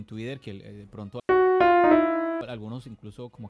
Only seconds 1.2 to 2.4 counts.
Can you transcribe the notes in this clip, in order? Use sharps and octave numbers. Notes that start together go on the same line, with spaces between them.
F#4
F4
D#4
E4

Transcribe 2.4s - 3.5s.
algunos incluso como